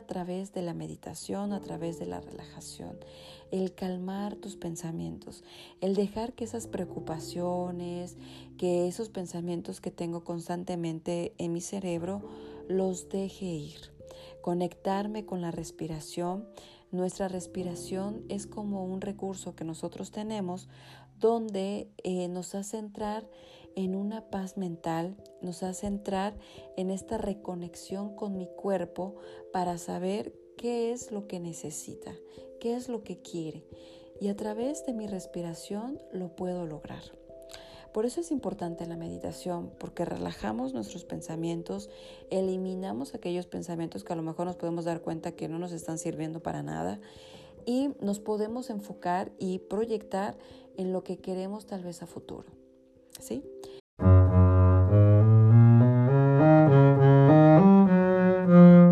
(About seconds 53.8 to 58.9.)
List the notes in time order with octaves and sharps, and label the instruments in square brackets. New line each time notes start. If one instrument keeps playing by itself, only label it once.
[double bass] F#2
F#2
G#2
A2
A#2
B2
C#3
D#3
C#3
C#3
D#3
G3
F#3
F3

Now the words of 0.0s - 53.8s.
a través de la meditación, a través de la relajación, el calmar tus pensamientos, el dejar que esas preocupaciones, que esos pensamientos que tengo constantemente en mi cerebro, los deje ir. Conectarme con la respiración. Nuestra respiración es como un recurso que nosotros tenemos donde eh, nos hace entrar en una paz mental, nos hace entrar en esta reconexión con mi cuerpo para saber qué es lo que necesita, qué es lo que quiere. Y a través de mi respiración lo puedo lograr. Por eso es importante la meditación, porque relajamos nuestros pensamientos, eliminamos aquellos pensamientos que a lo mejor nos podemos dar cuenta que no nos están sirviendo para nada y nos podemos enfocar y proyectar en lo que queremos tal vez a futuro. ¿Sí?